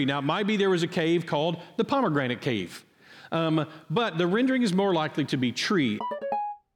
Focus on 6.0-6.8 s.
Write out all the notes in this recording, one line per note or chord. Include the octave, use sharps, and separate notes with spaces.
B5
D5
C#5
G#5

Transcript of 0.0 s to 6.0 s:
Now, it might be there was a cave called the pomegranate cave. Um, but the rendering is more likely to be tree.